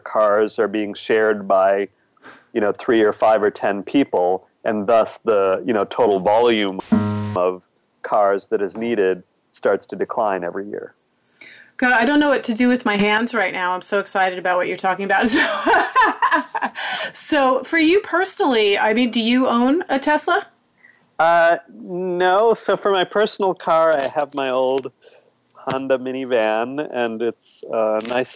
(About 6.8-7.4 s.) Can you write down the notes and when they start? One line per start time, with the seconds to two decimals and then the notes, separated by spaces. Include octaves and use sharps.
6.92 G#2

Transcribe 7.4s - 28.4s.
of cars that is needed starts to decline every year. God, I don't know what to do with my hands right now. I'm so excited about what you're talking about. so, for you personally, I mean, do you own a Tesla? Uh, no. So, for my personal car, I have my old Honda minivan, and it's uh, nice